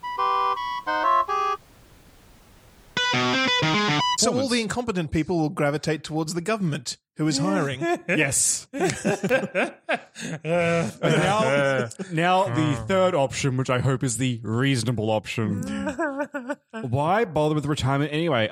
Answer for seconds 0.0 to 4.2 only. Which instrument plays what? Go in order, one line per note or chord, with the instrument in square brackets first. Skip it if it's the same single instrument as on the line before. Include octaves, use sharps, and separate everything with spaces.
[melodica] B5
G4 B4 C6
B5 C#6
D#4 C5 F#5 C6
F4 C#5 E5
G4 G#4 G#5
[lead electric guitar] B4
B2
C4
B4
D#3
G#3
D3
B5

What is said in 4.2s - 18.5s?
So all the incompetent people will gravitate towards the government who is hiring. yes. Now, now the third option, which I hope is the reasonable option. Why bother with retirement anyway?